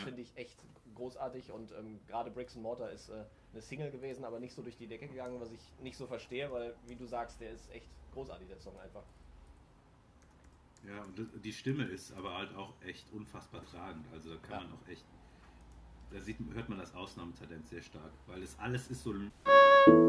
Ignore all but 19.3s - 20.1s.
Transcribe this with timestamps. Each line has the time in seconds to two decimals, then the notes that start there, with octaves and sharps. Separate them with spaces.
19.48 C#5
19.87 E3 B3 E4 A4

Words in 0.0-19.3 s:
finde ich echt großartig und ähm, gerade Bricks and Mortar ist äh, eine Single gewesen, aber nicht so durch die Decke gegangen, was ich nicht so verstehe, weil wie du sagst, der ist echt großartig, der Song einfach. Ja, und die Stimme ist aber halt auch echt unfassbar tragend. Also da kann Ja. man auch echt, da sieht, hört man das Ausnahmetalent sehr stark, weil es alles ist so,